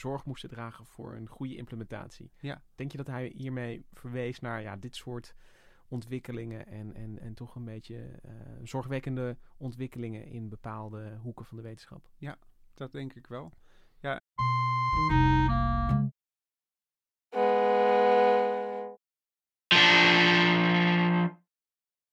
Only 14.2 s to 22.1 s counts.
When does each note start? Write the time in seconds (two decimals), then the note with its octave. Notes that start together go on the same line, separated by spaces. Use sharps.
14.39 B2 C6
14.93 D#3 E3
15.09 F1 C2 D#4
15.48 A#3
15.89 C#3 G#3
17.35 G#3 B3
19.72 F3 D4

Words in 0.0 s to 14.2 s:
zorg moesten dragen voor een goede implementatie. Ja. Denk je dat hij hiermee verwees naar ja, dit soort ontwikkelingen en, en, en toch een beetje eh, zorgwekkende ontwikkelingen in bepaalde hoeken van de wetenschap? Ja, dat denk ik wel. Ja,